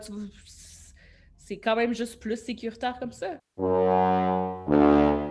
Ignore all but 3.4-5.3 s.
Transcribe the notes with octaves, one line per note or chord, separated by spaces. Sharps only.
F#2
D2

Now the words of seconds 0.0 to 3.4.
tu- C'est quand même juste plus sécuritaire comme ça.